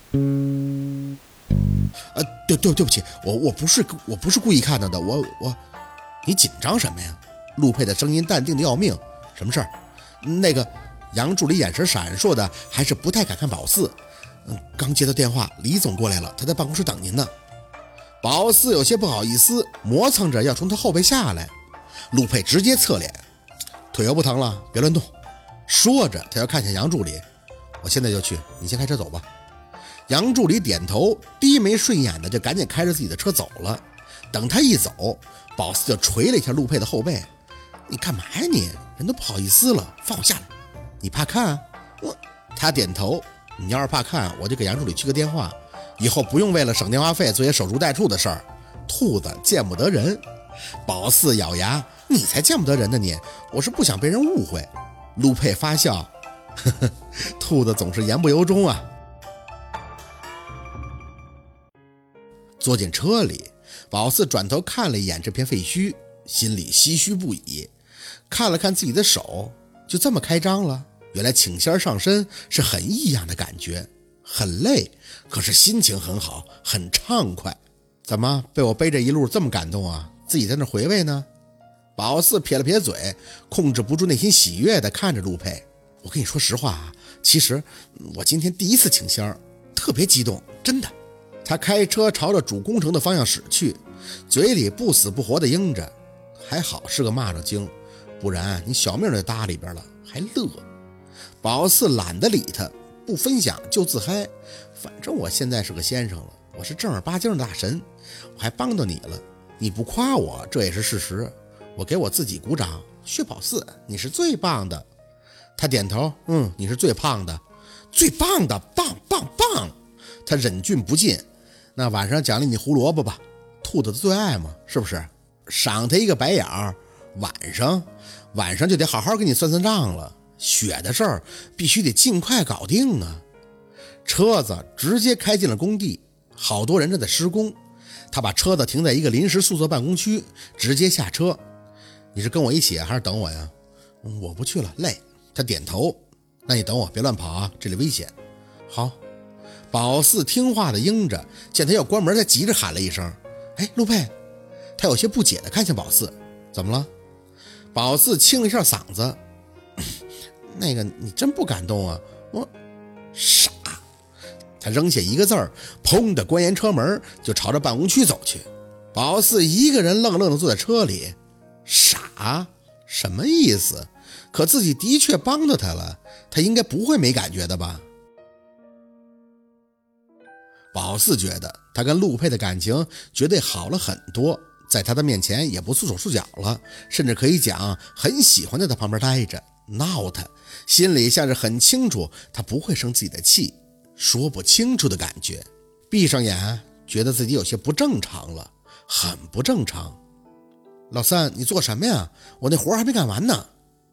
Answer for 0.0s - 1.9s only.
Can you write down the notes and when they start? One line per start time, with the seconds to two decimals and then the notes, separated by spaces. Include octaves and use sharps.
0.14 C#3
1.50 G1